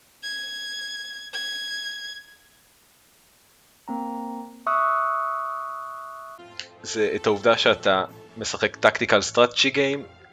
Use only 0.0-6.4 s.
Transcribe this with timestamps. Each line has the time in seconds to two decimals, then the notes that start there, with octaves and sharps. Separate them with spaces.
0.23 G#6
1.34 G#6
3.88 A#3 C4 A#5
4.67 E5 C#6 D#6 E6 F#6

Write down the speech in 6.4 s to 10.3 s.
זה את העובדה שאתה משחק tactical strategy game